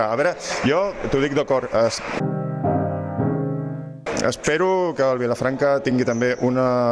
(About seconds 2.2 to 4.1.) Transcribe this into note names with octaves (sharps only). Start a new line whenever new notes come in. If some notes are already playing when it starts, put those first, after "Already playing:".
Already playing: C3 D#3 G3
G2 D#3 G3 C4 D#4
C3 D#3 G#3 C#4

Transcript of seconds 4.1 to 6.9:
espero que el Vilafranca tingui també una,